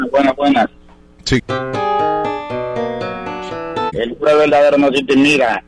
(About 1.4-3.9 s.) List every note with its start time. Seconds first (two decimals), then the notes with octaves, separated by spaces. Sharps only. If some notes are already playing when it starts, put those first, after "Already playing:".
1.49 C3 G4
1.73 G3 G#4
1.99 D#3
2.25 D4
2.50 B2
2.76 A#3
3.01 F#3
3.26 D4
3.51 E3
3.76 B3 A4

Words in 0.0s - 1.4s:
Buenas, buenas. Sí.